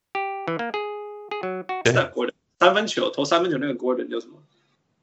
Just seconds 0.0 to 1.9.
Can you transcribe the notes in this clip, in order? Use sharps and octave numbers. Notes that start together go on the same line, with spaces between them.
G4
E3
A#3
G#4
G#4
F#3
F#4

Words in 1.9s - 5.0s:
What's that Gordon？三分球投三分球那个 Gordon 叫什么？